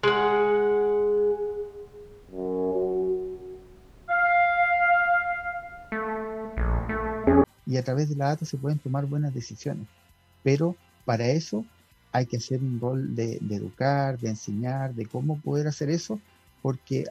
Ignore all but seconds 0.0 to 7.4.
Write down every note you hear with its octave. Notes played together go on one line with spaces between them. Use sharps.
G#3 F#5
F#2
F#4
F5
A3
A#1
A3
F2 C#4 G#4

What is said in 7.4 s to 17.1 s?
y a través de la data se pueden tomar buenas decisiones. Pero para eso hay que hacer un rol de, de, educar, de enseñar, de cómo poder hacer eso, porque